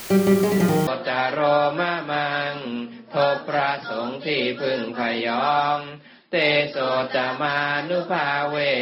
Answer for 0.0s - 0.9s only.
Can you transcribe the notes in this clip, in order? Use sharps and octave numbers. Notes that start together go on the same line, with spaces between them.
G3
G3
G#3
G3
F3
D#3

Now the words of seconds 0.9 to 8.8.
จารโรมะมังทบพระสงฆ์ที่พึงพยองเตโสจะมานุภาเว